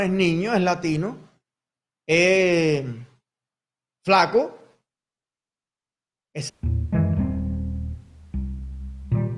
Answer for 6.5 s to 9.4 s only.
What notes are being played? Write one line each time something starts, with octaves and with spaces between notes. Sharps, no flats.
D#2 A2
F#2 D#3 E3 G#3
D#1 G3 B3 C4
C2
A#2 D#3 G3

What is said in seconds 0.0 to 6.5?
es niño, es latino, es flaco, es